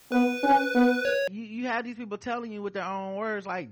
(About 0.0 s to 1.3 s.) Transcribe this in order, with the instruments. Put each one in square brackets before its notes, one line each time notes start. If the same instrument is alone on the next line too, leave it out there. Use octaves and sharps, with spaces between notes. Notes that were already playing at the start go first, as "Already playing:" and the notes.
[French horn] B3 [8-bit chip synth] B4
[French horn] C#4
B3
[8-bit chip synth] C#5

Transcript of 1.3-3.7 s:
you you have these people telling you with their own words like